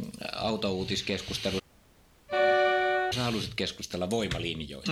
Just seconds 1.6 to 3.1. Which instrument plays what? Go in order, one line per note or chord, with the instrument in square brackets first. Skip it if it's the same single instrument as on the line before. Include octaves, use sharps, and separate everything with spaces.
[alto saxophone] F#4 [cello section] D5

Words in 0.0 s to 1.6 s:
autouutiskeskustelu.